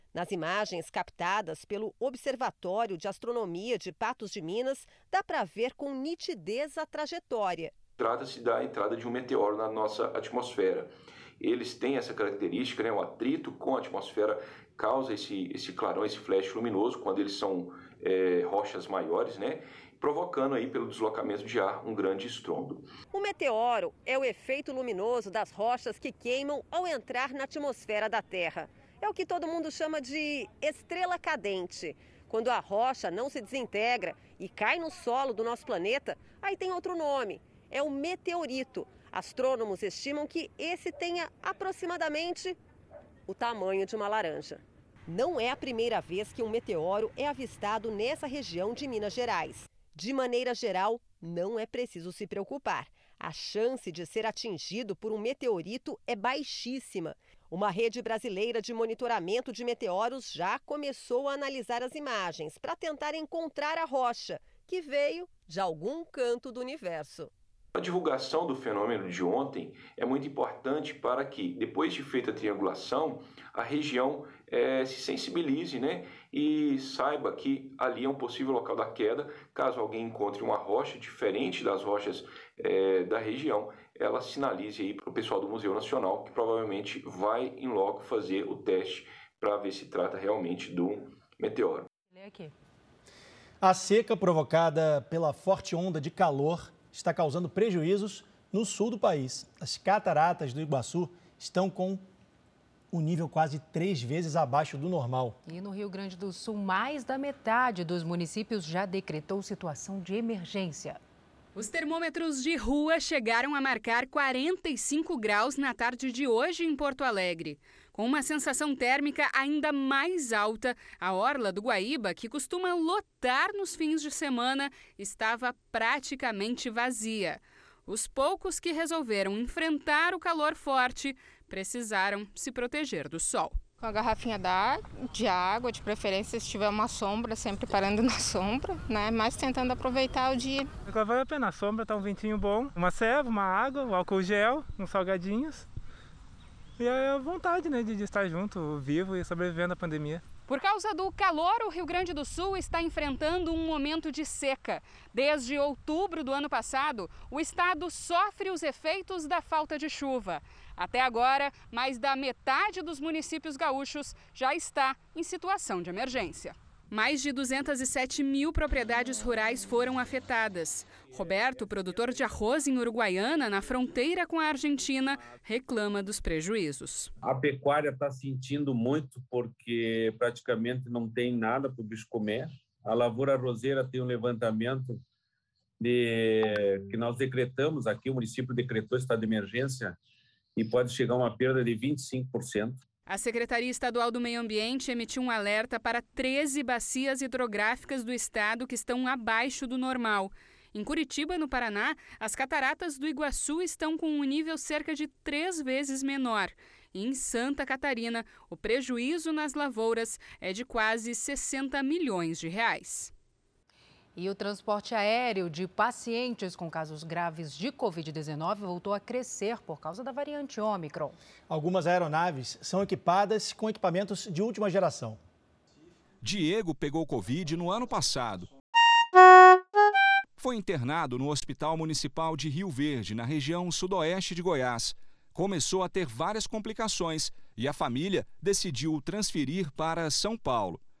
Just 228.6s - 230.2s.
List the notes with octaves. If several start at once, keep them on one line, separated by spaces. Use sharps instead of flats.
A#5
F#4
G#4
G5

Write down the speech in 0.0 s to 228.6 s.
Nas imagens captadas pelo Observatório de Astronomia de Patos de Minas, dá para ver com nitidez a trajetória. Trata-se da entrada de um meteoro na nossa atmosfera. Eles têm essa característica, né, o atrito com a atmosfera causa esse, esse clarão, esse flash luminoso, quando eles são é, rochas maiores, né? Provocando aí pelo deslocamento de ar um grande estrondo. O meteoro é o efeito luminoso das rochas que queimam ao entrar na atmosfera da Terra. É o que todo mundo chama de estrela cadente. Quando a rocha não se desintegra e cai no solo do nosso planeta, aí tem outro nome. É o meteorito. Astrônomos estimam que esse tenha aproximadamente o tamanho de uma laranja. Não é a primeira vez que um meteoro é avistado nessa região de Minas Gerais. De maneira geral, não é preciso se preocupar. A chance de ser atingido por um meteorito é baixíssima. Uma rede brasileira de monitoramento de meteoros já começou a analisar as imagens para tentar encontrar a rocha, que veio de algum canto do universo. A divulgação do fenômeno de ontem é muito importante para que, depois de feita a triangulação, a região é, se sensibilize né, e saiba que ali é um possível local da queda. Caso alguém encontre uma rocha diferente das rochas é, da região, ela sinalize aí para o pessoal do Museu Nacional, que provavelmente vai em loco fazer o teste para ver se trata realmente de um meteoro. A seca provocada pela forte onda de calor está causando prejuízos no sul do país. As cataratas do Iguaçu estão com um nível quase três vezes abaixo do normal. E no Rio Grande do Sul, mais da metade dos municípios já decretou situação de emergência. Os termômetros de rua chegaram a marcar 45 graus na tarde de hoje em Porto Alegre. Com uma sensação térmica ainda mais alta, a orla do Guaíba, que costuma lotar nos fins de semana, estava praticamente vazia. Os poucos que resolveram enfrentar o calor forte precisaram se proteger do sol. Com a garrafinha de água, de preferência se tiver uma sombra, sempre parando na sombra, né? Mas tentando aproveitar o dia. Agora vale a pena, a sombra tá um ventinho bom, uma ceva, uma água, um álcool gel, uns salgadinhos. E a vontade né, de estar junto, vivo e sobrevivendo à pandemia. Por causa do calor, o Rio Grande do Sul está enfrentando um momento de seca. Desde outubro do ano passado, o estado sofre os efeitos da falta de chuva. Até agora, mais da metade dos municípios gaúchos já está em situação de emergência. Mais de 207 mil propriedades rurais foram afetadas. Roberto, produtor de arroz em Uruguaiana, na fronteira com a Argentina, reclama dos prejuízos. A pecuária está sentindo muito porque praticamente não tem nada para o bicho comer. A lavoura roseira tem um levantamento de, que nós decretamos aqui, o município decretou estado de emergência e pode chegar a uma perda de 25%. A Secretaria Estadual do Meio Ambiente emitiu um alerta para 13 bacias hidrográficas do estado que estão abaixo do normal. Em Curitiba, no Paraná, as cataratas do Iguaçu estão com um nível cerca de três vezes menor. E em Santa Catarina, o prejuízo nas lavouras é de quase 60 milhões de reais. E o transporte aéreo de pacientes com casos graves de Covid-19 voltou a crescer por causa da variante Ômicron. Algumas aeronaves são equipadas com equipamentos de última geração. Diego pegou Covid no ano passado.